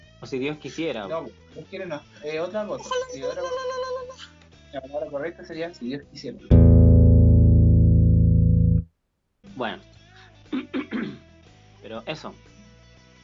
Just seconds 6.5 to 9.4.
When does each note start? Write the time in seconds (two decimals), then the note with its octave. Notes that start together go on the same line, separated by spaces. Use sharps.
6.51 A1 E2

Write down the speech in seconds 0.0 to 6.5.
o si Dios quisiera. No, Dios quiere no. Eh, otra cosa. Sí, otra cosa. La palabra correcta sería si Dios quisiera.